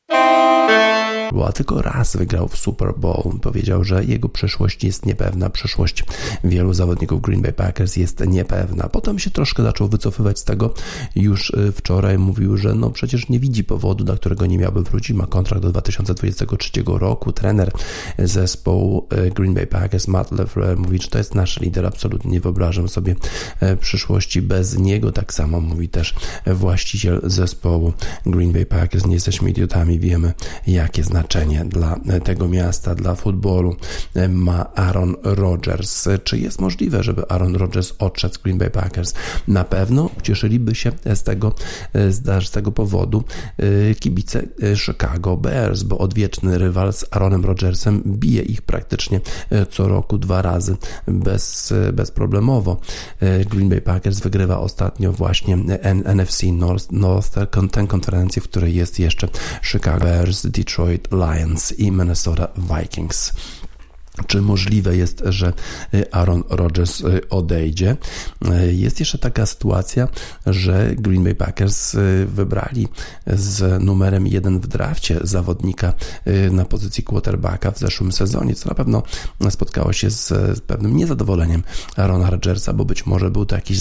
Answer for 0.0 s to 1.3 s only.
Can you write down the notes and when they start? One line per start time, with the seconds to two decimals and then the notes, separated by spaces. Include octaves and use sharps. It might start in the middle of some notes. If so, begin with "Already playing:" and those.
0.11 C4 D#4 E4
0.67 A3